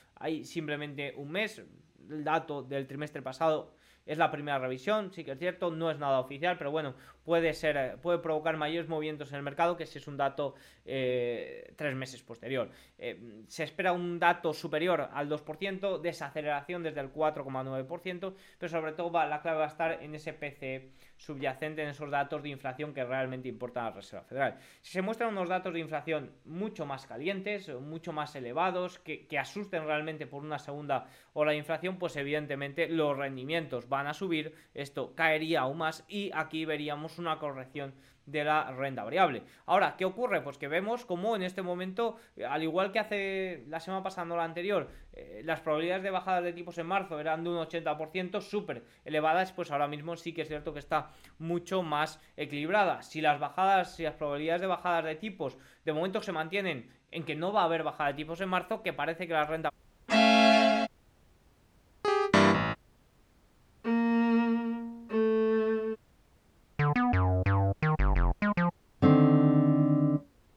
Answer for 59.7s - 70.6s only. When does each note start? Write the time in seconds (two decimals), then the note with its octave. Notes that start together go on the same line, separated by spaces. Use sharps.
60.10 A3 C#4 E5 F5
62.05 G4 G#4
62.34 G2 E3 G3 A#3 E4
62.54 A1
63.85 A#3
65.11 A3
66.79 D3
66.96 B3
67.13 F#2
67.46 G2
67.82 D#3
67.99 G1
68.16 F1
68.42 G#3
68.57 F3
69.02 D3 D#3 C4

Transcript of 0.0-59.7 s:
hay simplemente un mes, el dato del trimestre pasado es la primera revisión, sí que es cierto, no es nada oficial, pero bueno, puede ser, eh, puede provocar mayores movimientos en el mercado que si es un dato eh, tres meses posterior. Eh, se espera un dato superior al 2%, desaceleración desde el 4,9%, pero sobre todo la clave va a estar en ese PC subyacente, en esos datos de inflación que realmente importan a la Reserva Federal. Si se muestran unos datos de inflación mucho más calientes, mucho más elevados, que, que asusten realmente por una segunda ola de inflación, pues evidentemente los rendimientos van a subir, esto caería aún más y aquí veríamos una corrección de la renta variable. Ahora, ¿qué ocurre? Pues que vemos como en este momento, al igual que hace la semana pasada, no la anterior, eh, las probabilidades de bajada de tipos en marzo eran de un 80%, súper elevadas, pues ahora mismo sí que es cierto que está mucho más equilibrada. Si las bajadas, si las probabilidades de bajadas de tipos de momento se mantienen en que no va a haber bajada de tipos en marzo, que parece que la renta